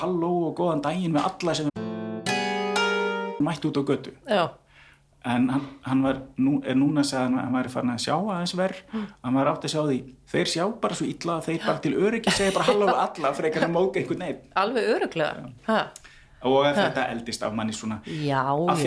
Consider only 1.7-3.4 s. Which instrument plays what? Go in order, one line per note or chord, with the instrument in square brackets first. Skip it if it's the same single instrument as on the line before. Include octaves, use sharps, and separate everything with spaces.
[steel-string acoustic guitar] A2 F3 A3
[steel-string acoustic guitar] G3 [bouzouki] B3 G#4
[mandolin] A#4